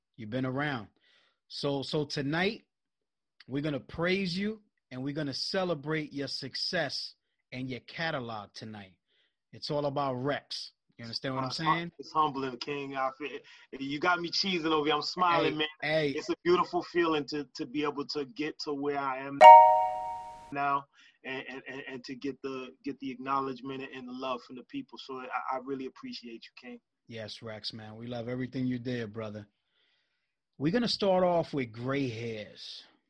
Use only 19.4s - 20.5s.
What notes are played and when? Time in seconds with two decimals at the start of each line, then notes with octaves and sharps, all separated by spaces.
19.41 D#5 F#5 A#5